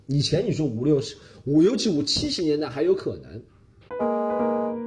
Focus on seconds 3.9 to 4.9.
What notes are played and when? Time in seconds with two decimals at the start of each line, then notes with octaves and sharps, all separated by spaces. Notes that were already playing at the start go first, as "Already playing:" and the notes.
3.91 B4
4.00 G#3 A#3 A#4
4.30 B4
4.39 A#3 A#4